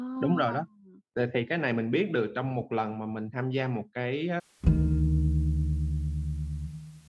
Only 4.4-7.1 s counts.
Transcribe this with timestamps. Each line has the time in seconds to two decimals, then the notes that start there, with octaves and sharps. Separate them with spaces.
4.64 D2 D#3